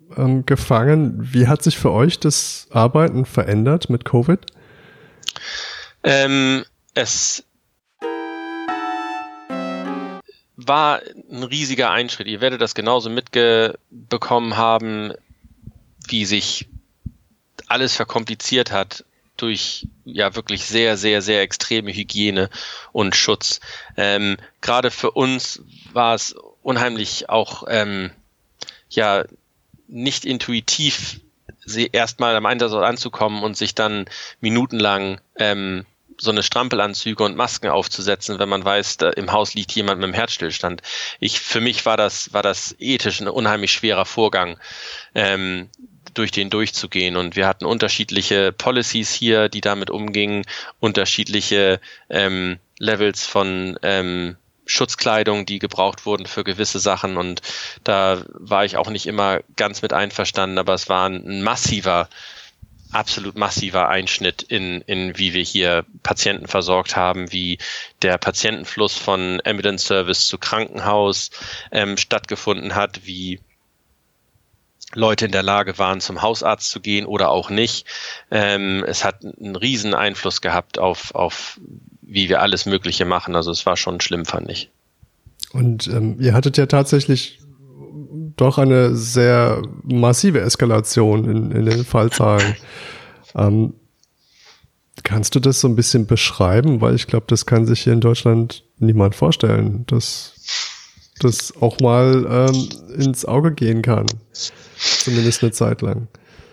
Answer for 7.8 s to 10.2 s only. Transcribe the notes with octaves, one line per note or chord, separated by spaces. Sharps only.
E4 G#4 A#4 G5
D#4 G#4 F#5 A5 E6 A#6
F#3 C4 E5
C#4 G4 G#4